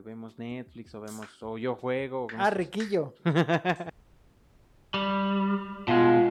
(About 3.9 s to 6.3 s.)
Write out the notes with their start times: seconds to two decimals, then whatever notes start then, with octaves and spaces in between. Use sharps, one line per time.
4.94 G3
5.88 B2 G#3 F4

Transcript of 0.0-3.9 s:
Vemos Netflix o vemos. O yo juego. o Ah, riquillo.